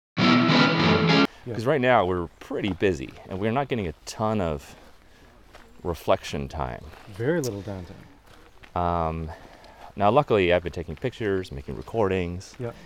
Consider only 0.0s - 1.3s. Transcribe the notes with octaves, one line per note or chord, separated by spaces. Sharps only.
B2 F#3 B3 E4
E3 G#3 C#4 G#4 B4
F#2 E3 A3
G#3 C#4 G#4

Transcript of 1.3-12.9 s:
Yeah. because right now we're pretty busy and we're not getting a ton of reflection time Very little downtime. um, now, luckily, I've been taking pictures, making recordings, Yeah.